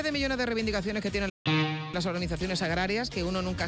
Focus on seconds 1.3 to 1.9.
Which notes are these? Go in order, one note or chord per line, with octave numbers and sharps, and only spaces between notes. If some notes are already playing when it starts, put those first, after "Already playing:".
D#3